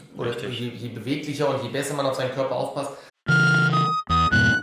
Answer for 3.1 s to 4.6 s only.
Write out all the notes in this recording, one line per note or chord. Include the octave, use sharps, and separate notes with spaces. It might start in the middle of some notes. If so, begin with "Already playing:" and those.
C#3 E3 F6
D#6
E2 D#6
F2 G#2 B2 F#6